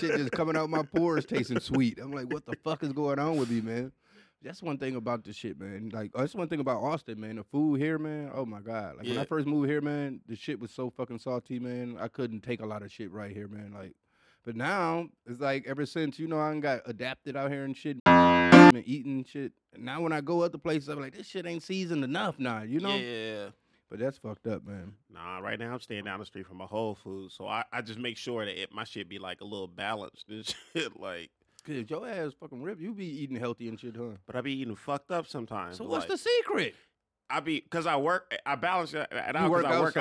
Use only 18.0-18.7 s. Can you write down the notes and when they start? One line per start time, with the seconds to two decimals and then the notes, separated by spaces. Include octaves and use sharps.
18.06 F2
18.52 F3 D4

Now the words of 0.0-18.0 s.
Shit just coming out my pores, tasting sweet. I'm like, what the fuck is going on with me, man? That's one thing about this shit, man. Like, that's one thing about Austin, man. The food here, man. Oh my god. Like when Yeah. I first moved here, man, the shit was so fucking salty, man. I couldn't take a lot of shit right here, man. Like, but now it's like ever since you know I got adapted out here and shit,